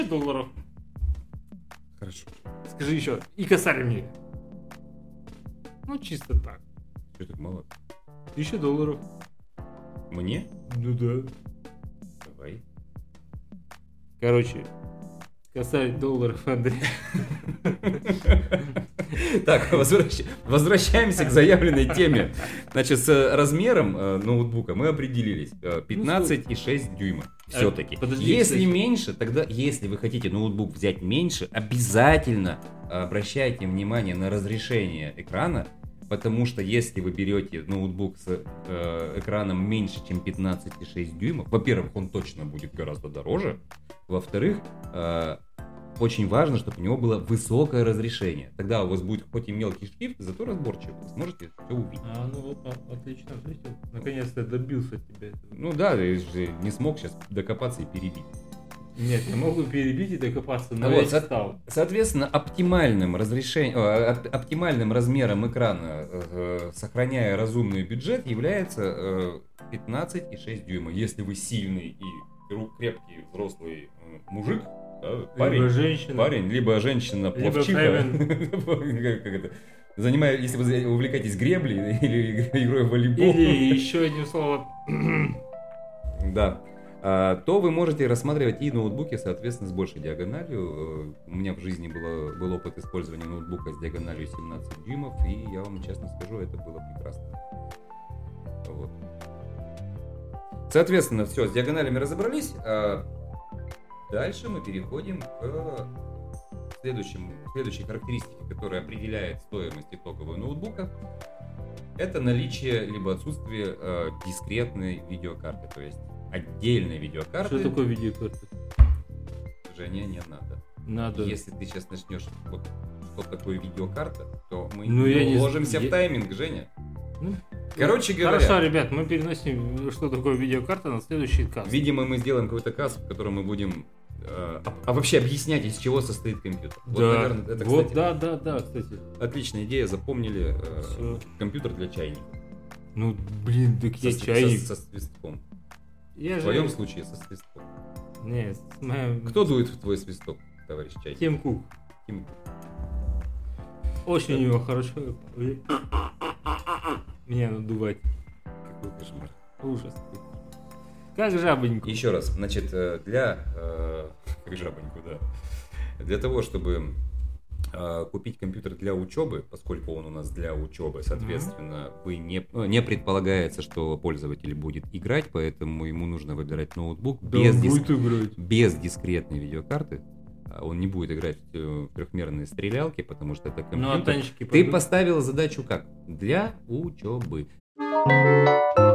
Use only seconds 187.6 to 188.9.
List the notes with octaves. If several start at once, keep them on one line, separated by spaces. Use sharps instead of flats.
D4 G#4
D#5 A#5
C#3 E3 B3 C5 A#5 B6
D4 F#4 A4
D5 F#5 B5
G#2 D4 F4 F#4 C5 A5 E6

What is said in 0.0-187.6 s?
долларов. Хорошо. Скажи еще. И косарь мне. Ну, чисто так. Что так мало? 1000 долларов. Мне? Ну да. Давай. Короче, косарь долларов, Андрей. Так, возвращ- возвращаемся к заявленной теме. Значит, с размером э, ноутбука мы определились. Э, 15,6 дюйма. Все-таки. А, подожди, Если кстати. меньше, тогда, если вы хотите ноутбук взять меньше, обязательно обращайте внимание на разрешение экрана, потому что если вы берете ноутбук с э, экраном меньше, чем 15,6 дюймов, во-первых, он точно будет гораздо дороже, во-вторых, э, очень важно, чтобы у него было высокое разрешение. Тогда у вас будет хоть и мелкий шрифт, зато разборчиво. Вы сможете все увидеть. А, ну вот, отлично ответил. Наконец-то добился тебя. Ну да, я же не смог сейчас докопаться и перебить. Нет, я могу перебить и докопаться, но А я вот, не со-. Соответственно, оптимальным разрешением, э, оп- оптимальным размером экрана, э, сохраняя разумный бюджет, является э, 15,6 дюйма. Если вы сильный и крепкий взрослый э, мужик, да, Либо парень, женщина. парень, либо женщина Либо это, занимая, если вы увлекаетесь греблей или игрой в волейбол, Или еще одним словом. да, то вы можете рассматривать и ноутбуки, соответственно, с большей диагональю. Э, У меня в жизни было, был опыт использования ноутбука с диагональю 17 дюймов, и я вам честно скажу, это было прекрасно. Вот. Соответственно, все, с диагоналями разобрались. а дальше мы переходим к следующему, следующей характеристике, которая определяет стоимость итогового ноутбука. Это наличие либо отсутствие э, дискретной видеокарты, то есть отдельной видеокарты. Что такое видеокарта? Женя, не надо. Надо. Если ты сейчас начнешь вот что такое видеокарта, то мы Ну, я не уложимся з- в я- тайминг, Женя. Ну, Короче говоря, Хорошо, ребят, мы переносим, что такое видеокарта, на следующий каст. видимо, мы сделаем какой-то каст, в котором мы будем э, а, а вообще объяснять, из чего состоит компьютер. Вот, да, наверное, это, вот, кстати, да, да, да, кстати. отличная идея, запомнили. э, компьютер для чайника. Ну, блин, так я Со чайник. Со, со свистком. Я В же... твоем случае со свистком. Не, с моим... Кто дует в твой свисток, товарищ чайник? Тим Кук. Тим. Очень у него хорошо. Меня надувать. Какой кошмар. Ужас. Как жабоньку. Еще раз, значит, э, для... э, Как жабоньку, да. Для того, чтобы купить компьютер для учебы, поскольку он у нас для учебы, соответственно, вы не, ну, не предполагается, что пользователь будет играть, поэтому ему нужно выбирать ноутбук Да без, он дис- будет играть. без дискретной видеокарты. А Он не будет играть э, в трехмерные стрелялки, потому что это Ну, а компьютер. танчики Ты поставил задачу как? Для учебы.